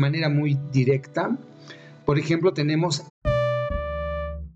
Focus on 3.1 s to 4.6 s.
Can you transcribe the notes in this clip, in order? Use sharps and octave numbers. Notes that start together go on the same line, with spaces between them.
B2 G#3 D5
D2 E3 D5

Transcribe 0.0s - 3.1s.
manera muy directa. Por ejemplo, tenemos